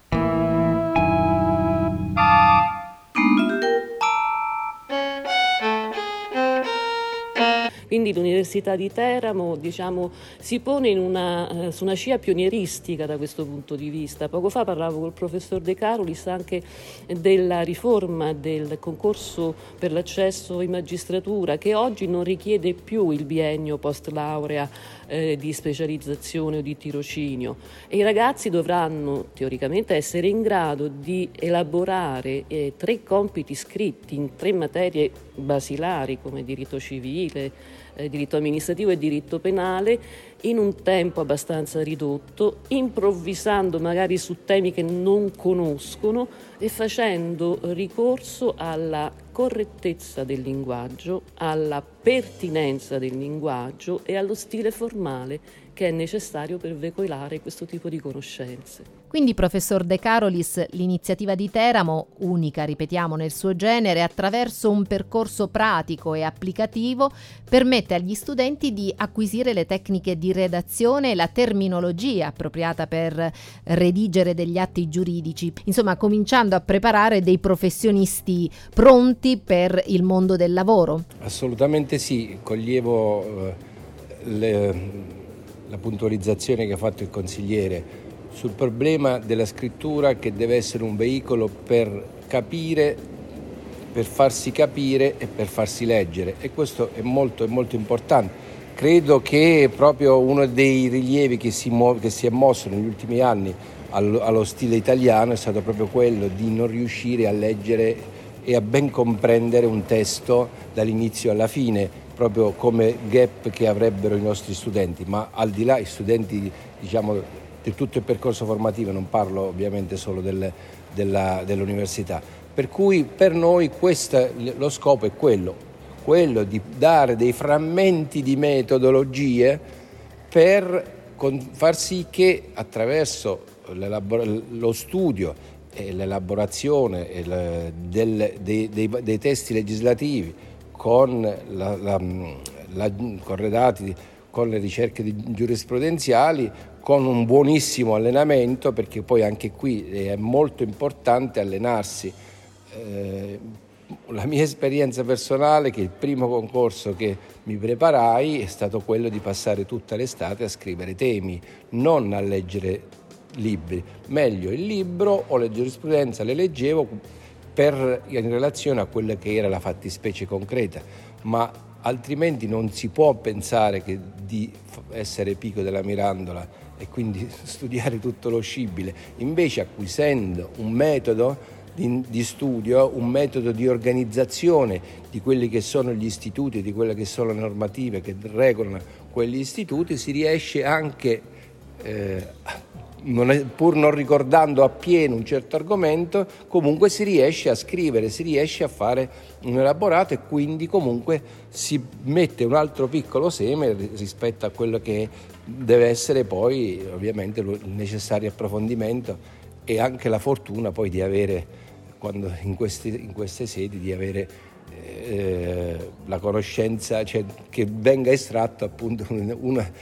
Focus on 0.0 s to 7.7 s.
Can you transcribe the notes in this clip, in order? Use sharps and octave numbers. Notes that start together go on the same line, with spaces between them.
A1 E3 A#3 E4
D#1 F#2 D#3 G#5
F5 A5 D6 D#6
G#3 A#3 B3 D4 D#4
F4 E5
G4
A#4 G5
A5 A#5 D6 E6 D7
C#4
F#5
A3
G#4
C4
A#4
A#3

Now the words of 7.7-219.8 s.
Quindi l'università l'Università di Teramo diciamo, si pone una, eh, su una scia pionieristica da questo punto di vista. Poco fa parlavo col professor De Carolis anche della riforma del concorso per l'accesso in magistratura che oggi non richiede più il biennio post laurea eh, di specializzazione o di tirocinio e i ragazzi dovranno teoricamente essere in grado di elaborare eh, tre compiti scritti in tre materie basilari come diritto civile, eh, diritto amministrativo e diritto penale in un tempo abbastanza ridotto, improvvisando magari su temi che non conoscono e facendo ricorso alla correttezza del linguaggio, alla pertinenza del linguaggio e allo stile formale che è necessario per veicolare questo tipo di conoscenze. Quindi, professor De Carolis, l'iniziativa di Teramo, unica, ripetiamo, nel suo genere, attraverso un percorso pratico e applicativo, permette agli studenti di acquisire le tecniche di redazione e la terminologia appropriata per redigere degli atti giuridici, insomma, cominciando a preparare dei professionisti pronti per il mondo del lavoro. Assolutamente sì, coglievo eh, le, la puntualizzazione che ha fatto il consigliere sul problema della scrittura che deve essere un veicolo per capire, per farsi capire e per farsi leggere e questo è molto, è molto importante. Credo che proprio uno dei rilievi che si, muove, che si è mosso negli ultimi anni allo, allo stile italiano è stato proprio quello di non riuscire a leggere e a ben comprendere un testo dall'inizio alla fine, proprio come gap che avrebbero i nostri studenti, ma al di là i studenti diciamo, di tutto il percorso formativo, non parlo ovviamente solo del, della, dell'università. Per cui per noi questa, lo scopo è quello, quello di dare dei frammenti di metodologie per far sì che attraverso lo studio e l'elaborazione dei, dei, dei, testi legislativi con la, la, la, corredati con le ricerche giurisprudenziali, con un buonissimo allenamento, perché poi anche qui è molto importante allenarsi. Eh, la mia esperienza personale, che il primo concorso che mi preparai è stato quello di passare tutta l'estate a scrivere temi, non a leggere libri. Meglio il libro o la giurisprudenza le leggevo per, in relazione a quella che era la fattispecie concreta, ma altrimenti non si può pensare che di essere Pico della Mirandola e quindi studiare tutto lo scibile, invece acquisendo un metodo di, di, studio, un metodo di organizzazione di quelli che sono gli istituti, di quelle che sono le normative che regolano quegli istituti, si riesce anche eh, non è, pur non ricordando appieno un certo argomento, comunque si riesce a scrivere, si riesce a fare un elaborato e quindi comunque si mette un altro piccolo seme rispetto a quello che deve essere poi ovviamente il necessario approfondimento e anche la fortuna poi di avere, quando in, questi, in queste sedi, di avere eh, la conoscenza, cioè che venga estratto appunto uno